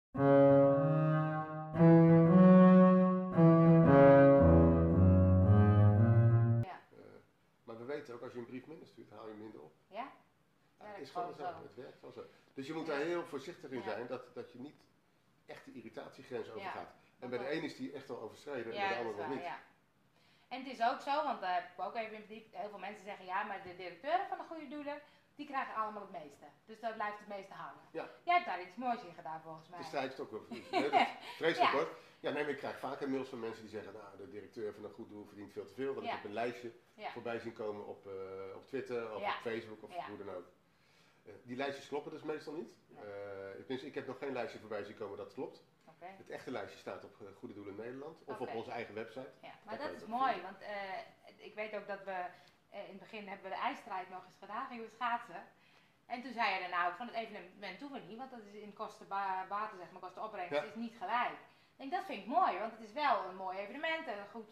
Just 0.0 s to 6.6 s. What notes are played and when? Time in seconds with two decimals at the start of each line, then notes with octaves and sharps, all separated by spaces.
0.17 C#3
0.69 D#3
1.75 E3
2.28 F#3
3.33 E3
3.85 C#3
4.38 E2
4.91 F#2
5.44 G#2
5.96 A#2